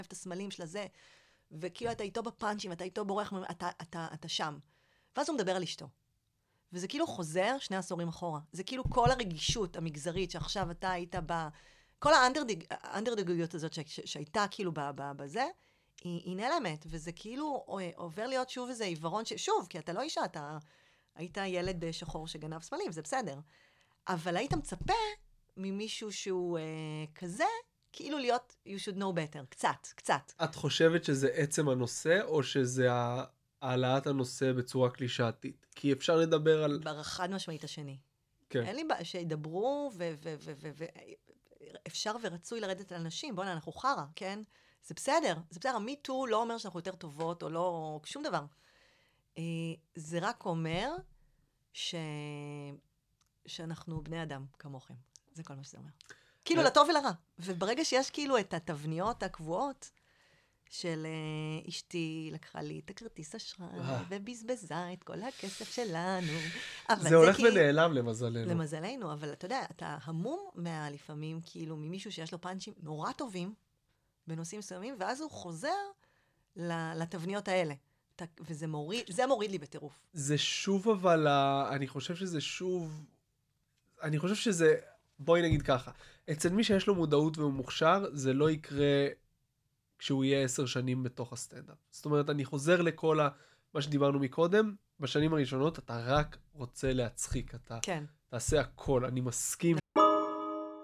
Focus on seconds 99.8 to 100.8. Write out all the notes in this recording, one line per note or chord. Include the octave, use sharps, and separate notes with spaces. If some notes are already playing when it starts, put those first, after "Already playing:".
D#4 G#4 D#5 B5 C6 D#6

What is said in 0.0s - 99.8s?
את הסמלים של הזה, וכאילו אתה איתו בפאנצ'ים, אתה איתו בורח, אתה, אתה, אתה, שם. ואז הוא מדבר על אשתו. וזה כאילו חוזר שני עשורים אחורה. זה כאילו כל הרגישות המגזרית שעכשיו אתה היית ב... כל האנדרדוגיות הזאת שהייתה כאילו בזה, היא, היא נעלמת, וזה כאילו אה, עובר להיות שוב איזה עיוורון, ש... שוב, כי אתה לא אישה, אתה היית ילד שחור שגנב סמלים, זה בסדר. אבל היית מצפה ממישהו שהוא אה, כזה, כאילו להיות you should know better, קצת, קצת. את חושבת שזה עצם הנושא, או שזה העלאת הנושא בצורה קלישאתית? כי אפשר לדבר על... חד משמעית השני. כן. אין לי בעיה, שידברו, ואפשר ורצוי לרדת על אנשים, בוא'נה, אנחנו חרא, כן? זה בסדר, זה בסדר, המיטו לא אומר שאנחנו יותר טובות, או לא, שום דבר. אה, זה רק אומר ש... שאנחנו בני אדם כמוכם. זה כל מה שזה אומר. כאילו, ו- לטוב ולרע. וברגע שיש כאילו את התבניות הקבועות, של אה, אשתי לקחה לי את הכרטיס אשראי, אה. ובזבזה את כל הכסף שלנו. זה הולך כאילו- ונעלם למזלנו. למזלנו, אבל אתה יודע, אתה המום מה, לפעמים, כאילו, ממישהו שיש לו פאנצ'ים נורא טובים בנושאים מסוימים, ואז הוא חוזר לתבניות האלה. וזה מוריד, זה מוריד לי בטירוף. זה שוב אבל, אני חושב שזה שוב, אני חושב שזה, בואי נגיד ככה, אצל מי שיש לו מודעות והוא מוכשר, זה לא יקרה כשהוא יהיה עשר שנים בתוך הסטנדאפ. זאת אומרת, אני חוזר לכל ה... מה שדיברנו מקודם, בשנים הראשונות אתה רק רוצה להצחיק, אתה כן, תעשה הכל, אני מסכים